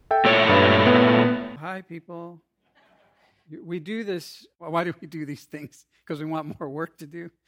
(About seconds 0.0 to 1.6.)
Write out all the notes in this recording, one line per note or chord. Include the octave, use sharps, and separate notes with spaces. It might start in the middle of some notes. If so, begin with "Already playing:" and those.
A4 E5 G5
A#2 A3 C#5 E6 D7
G2 B4 B5
B3